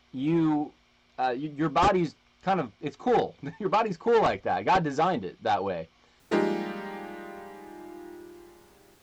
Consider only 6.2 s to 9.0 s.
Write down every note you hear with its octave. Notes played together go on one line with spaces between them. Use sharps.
F3 G3 G#3 A#3 D#4 G4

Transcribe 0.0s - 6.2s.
you, uh, you, your body's kind of it's cool. your body's cool like that. God designed it that way.